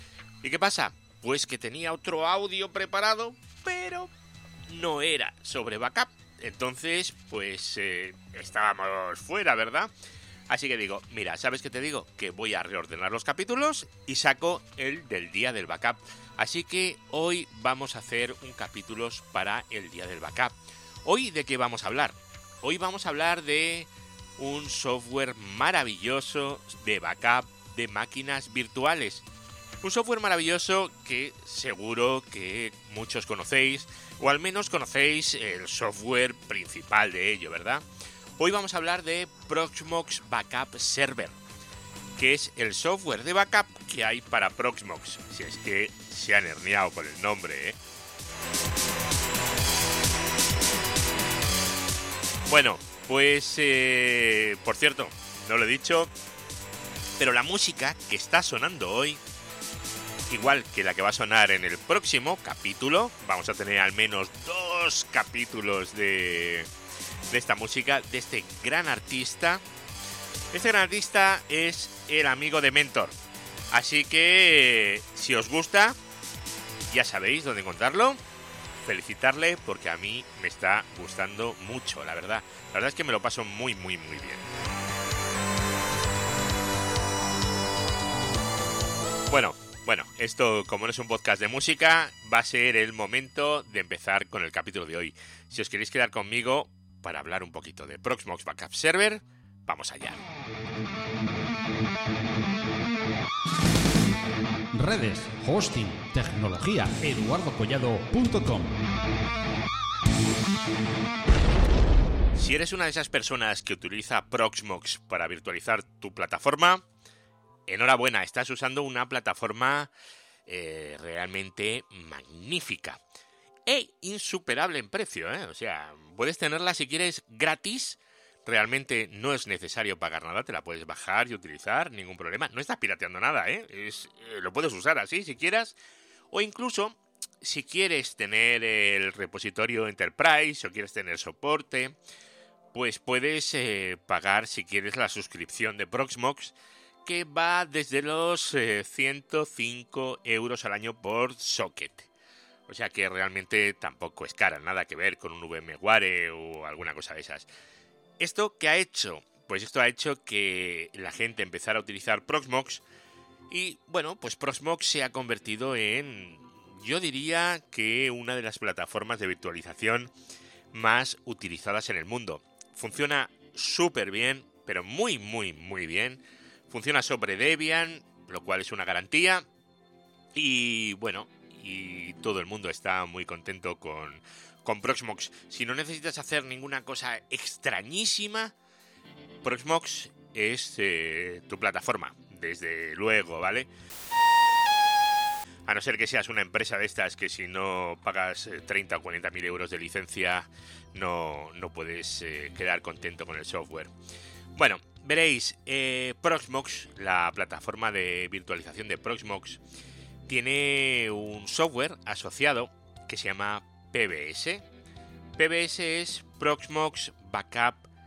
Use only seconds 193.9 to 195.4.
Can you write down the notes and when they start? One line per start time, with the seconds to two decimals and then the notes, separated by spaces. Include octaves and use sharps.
194.13 A#5
194.66 G#5